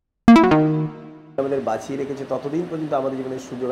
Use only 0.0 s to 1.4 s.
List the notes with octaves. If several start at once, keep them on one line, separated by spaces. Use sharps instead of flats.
A#3
E4
F#3
D#3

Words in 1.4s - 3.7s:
আমাদের বাঁচিয়ে রেখেছো, ততদিন পর্যন্ত আমাদের জীবনের সুযোগ